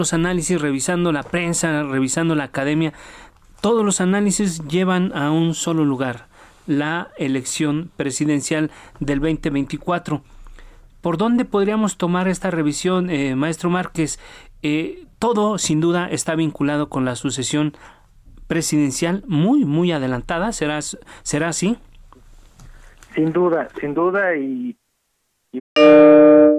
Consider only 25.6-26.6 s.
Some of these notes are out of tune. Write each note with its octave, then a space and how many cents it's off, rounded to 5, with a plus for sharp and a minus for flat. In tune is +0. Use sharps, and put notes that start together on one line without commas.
D4 +45 A#4 -5 D5 +30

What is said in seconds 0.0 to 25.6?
los análisis, revisando la prensa, revisando la academia, todos los análisis llevan a un solo lugar, la elección presidencial del 2024. ¿Por dónde podríamos tomar esta revisión, eh, maestro Márquez? Eh, todo, sin duda, está vinculado con la sucesión presidencial muy, muy adelantada. ¿Será, será así? Sin duda, sin duda. Y, y